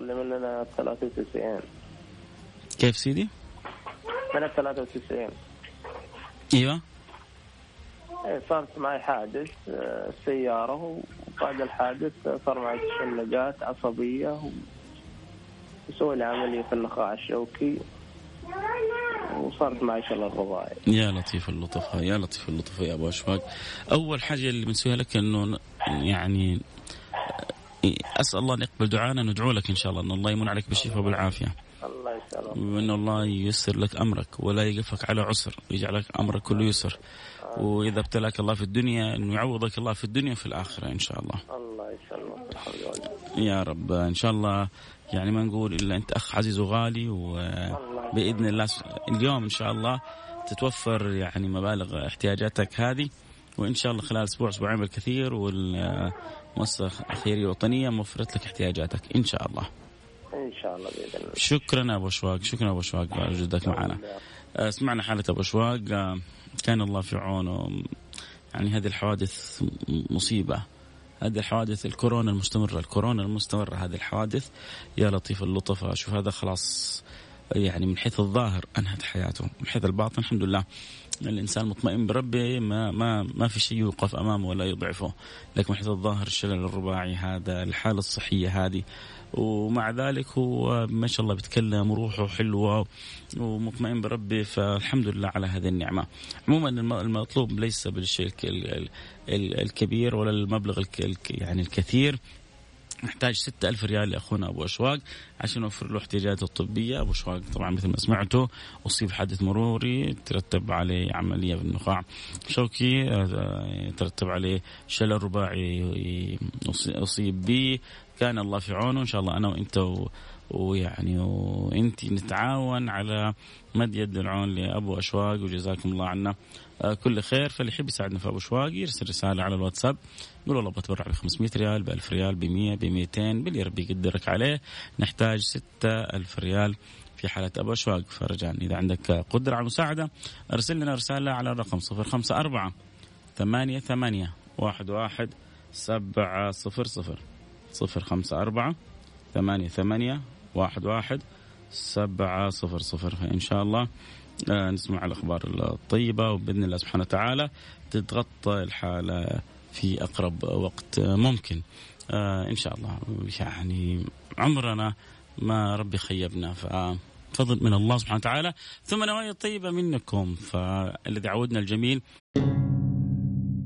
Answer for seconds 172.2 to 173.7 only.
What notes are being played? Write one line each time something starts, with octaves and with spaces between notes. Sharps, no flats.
G1 C2 C#3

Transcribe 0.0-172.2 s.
لي من 93 كيف سيدي؟ من 93 أيوه. صارت معي حادث آه، سيارة وبعد الحادث صار معي تشنجات عصبية وسوي لي عملية في النخاع الشوكي وصارت معي شلل رباعي يا لطيف اللطف يا لطيف اللطف يا أبو أشواق. أول حاجة اللي بنسويها لك إنه يعني أسأل الله أن يقبل دعانا ندعو لك إن شاء الله إن الله يمن عليك بالشفاء والعافية. الله يسلمك. وإن الله ييسر لك أمرك ولا يقفك على عسر ويجعلك أمرك كله يسر. وإذا ابتلاك الله في الدنيا إنه يعوضك الله في الدنيا وفي الآخرة إن شاء الله. الله يسلمك. يا رب إن شاء الله. يعني ما نقول إلا أنت أخ عزيز وغالي وباذن الله اليوم إن شاء الله تتوفر يعني مبالغ احتياجاتك هذه. وإن شاء الله خلال أسبوع أسبوعين بالكثير والمؤسسه الخيريه الوطنية موفرت لك احتياجاتك إن شاء الله. إن شاء الله بإذن الله. شكرا أبو أشواق شكرا أبو أشواق على وجودك معنا. سمعنا حالة أبو أشواق. آه، كان الله في عونه. يعني هذه الحوادث مصيبة. هذه الحوادث الكورونا المستمرة، الكورونا المستمرة هذه الحوادث. يا لطيف اللطف شوف هذا خلاص يعني من حيث الظاهر أنهت حياته، من حيث الباطن الحمد لله. الإنسان مطمئن بربه ما ما ما في شيء يوقف أمامه ولا يضعفه، لكن من حيث الظاهر الشلل الرباعي هذا، الحالة الصحية هذه ومع ذلك هو ما شاء الله بيتكلم وروحه حلوة ومطمئن بربه فالحمد لله على هذه النعمة. عموما المطلوب ليس بالشيء الكبير ولا المبلغ يعني الكثير نحتاج ستة ألف ريال لأخونا أبو أشواق عشان نوفر له احتياجاته الطبية. أبو أشواق طبعا مثل ما سمعتوا أصيب حادث مروري ترتب عليه عملية في النخاع شوكي آه، ترتب عليه شلل رباعي أصيب به. كان الله في عونه. إن شاء الله أنا وأنت ويعني وانت نتعاون على مد يد العون لابو اشواق وجزاكم الله عنا آه، كل خير. فاللي يحب يساعدنا في ابو اشواق يرسل رسالة على الواتساب يقول والله بتبرع ب 500 ريال ب 1000 ريال ب 100 ب 200 باللي ربي يقدرك عليه. نحتاج 6000 ريال في حالة أبو أشواق. فرجاء إذا عندك قدرة على المساعدة أرسل لنا رسالة على الرقم 054 ثمانية ثمانية واحد واحد سبعة صفر صفر. صفر خمسة أربعة ثمانية ثمانية واحد واحد سبعة صفر صفر. فإن شاء الله آه نسمع الأخبار الطيبة وبإذن الله سبحانه وتعالى تتغطى الحالة في أقرب وقت ممكن. آه إن شاء الله. يعني عمرنا ما ربي خيبنا ف فضل من الله سبحانه وتعالى. ثم نوايا طيبة منكم فالذي عودنا الجميل